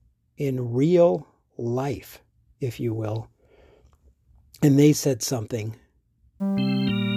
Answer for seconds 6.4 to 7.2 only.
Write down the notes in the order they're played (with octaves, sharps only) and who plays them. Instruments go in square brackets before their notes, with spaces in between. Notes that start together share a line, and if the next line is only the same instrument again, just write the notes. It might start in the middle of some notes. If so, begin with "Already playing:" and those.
Already playing: [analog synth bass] G3
[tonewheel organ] C3 C4
A#2 A#3